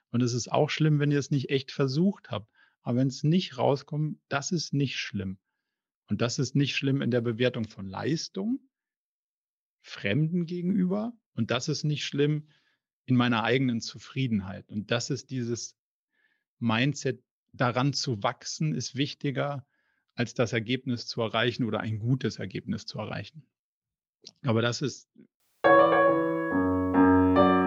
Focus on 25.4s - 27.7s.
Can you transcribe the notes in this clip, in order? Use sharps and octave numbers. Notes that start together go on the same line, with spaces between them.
E3 C#5
D5
C#5
E3
F#2
F#2
F#3 D5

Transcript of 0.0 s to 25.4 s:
Und es ist auch schlimm, wenn ihr es nicht echt versucht habt. Aber wenn es nicht rauskommt, das ist nicht schlimm. Und das ist nicht schlimm in der Bewertung von Leistung, Fremden gegenüber. Und das ist nicht schlimm in meiner eigenen Zufriedenheit. Und das ist dieses Mindset, daran zu wachsen, ist wichtiger, als das Ergebnis zu erreichen oder ein gutes Ergebnis zu erreichen. Aber das ist,